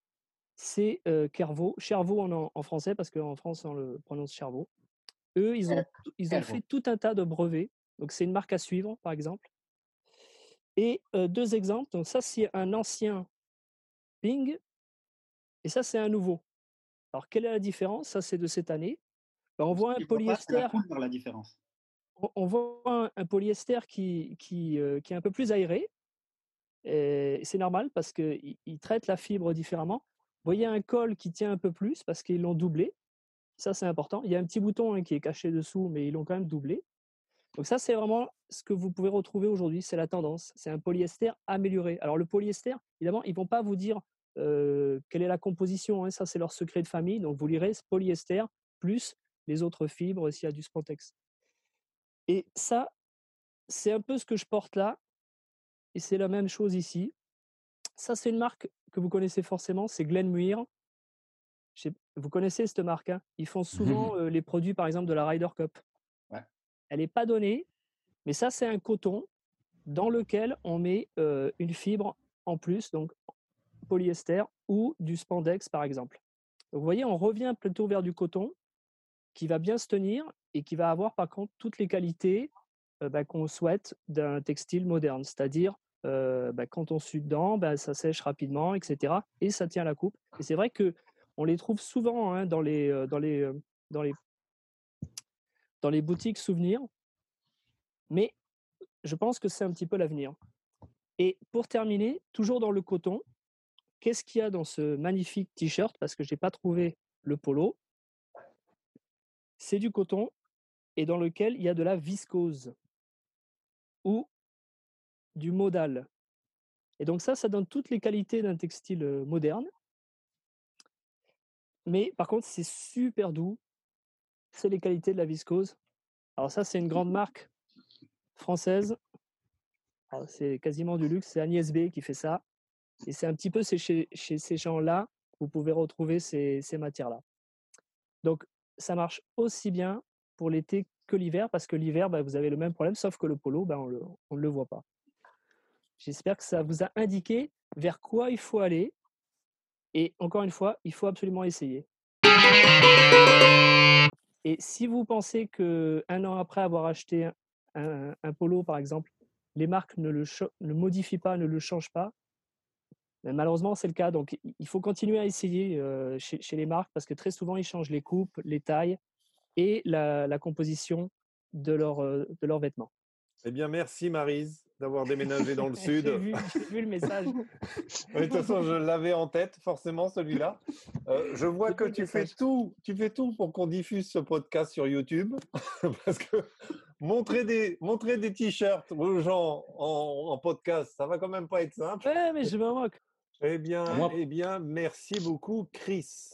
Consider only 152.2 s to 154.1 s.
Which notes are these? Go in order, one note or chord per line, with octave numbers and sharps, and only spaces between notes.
G3 G#4
G3
B4
G#3
D#3 C5
D3 B4
C5
B4
C5
C5